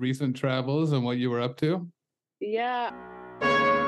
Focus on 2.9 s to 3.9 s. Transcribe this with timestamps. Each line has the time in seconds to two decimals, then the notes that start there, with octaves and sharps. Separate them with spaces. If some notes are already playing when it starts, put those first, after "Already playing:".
Already playing: B1 B2
3.42 D#2 C#3 G#3 B3 C#5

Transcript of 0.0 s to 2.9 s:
recent travels and what you were up to. Yeah,